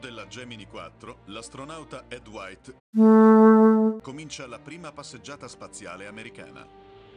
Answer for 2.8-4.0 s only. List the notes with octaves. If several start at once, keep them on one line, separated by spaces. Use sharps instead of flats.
A3